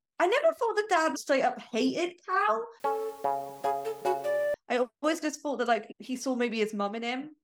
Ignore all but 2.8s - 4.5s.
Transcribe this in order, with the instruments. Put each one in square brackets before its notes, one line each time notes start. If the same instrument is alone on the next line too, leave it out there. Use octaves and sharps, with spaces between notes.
[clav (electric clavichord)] C#4 [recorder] A4
[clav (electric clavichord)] C#3
[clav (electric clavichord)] C#3 [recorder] G#4
[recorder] A4
[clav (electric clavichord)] C#3 [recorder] F#4
[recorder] D5